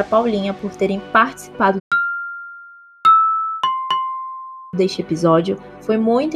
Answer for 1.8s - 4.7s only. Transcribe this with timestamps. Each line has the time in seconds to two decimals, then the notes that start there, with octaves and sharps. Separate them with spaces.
1.92 F6
3.05 E6
3.63 C6
3.91 C6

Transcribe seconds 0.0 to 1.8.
a Paulinha por terem participado